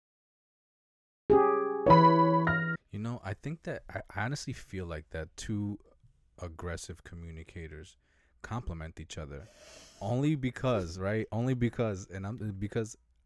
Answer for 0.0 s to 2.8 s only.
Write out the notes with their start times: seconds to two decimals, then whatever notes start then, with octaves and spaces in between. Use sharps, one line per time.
1.30 C#4 G4 G#4
1.86 E3 E4 B4 C#5 B5
2.47 F6 A#6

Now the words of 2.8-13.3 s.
You know, I think that I I honestly feel like that two aggressive communicators complement each other only because, right? Only because, and I'm because,